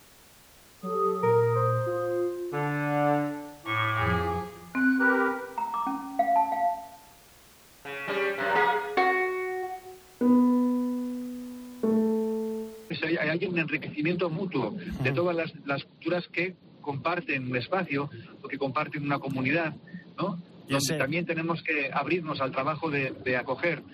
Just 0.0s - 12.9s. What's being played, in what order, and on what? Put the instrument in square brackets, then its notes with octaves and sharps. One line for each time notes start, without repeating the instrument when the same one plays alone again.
[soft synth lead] F#3 [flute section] G4 A4 D#6
[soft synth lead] A#2 [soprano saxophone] A#4 [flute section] D#6
[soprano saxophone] C5
[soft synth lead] F4
[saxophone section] D3
[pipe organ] A2 [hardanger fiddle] C#6 [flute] D6
[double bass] F2 F3 [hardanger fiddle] G#4
[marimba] C4 [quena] F#6
[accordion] G4 A#4 B4
[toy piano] A#5
D6
C#4
F5
A5
F5
[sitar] C#3
G3 C#4
F#2 C3
A#3 G#4
[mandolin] F#4
[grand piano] B3
A3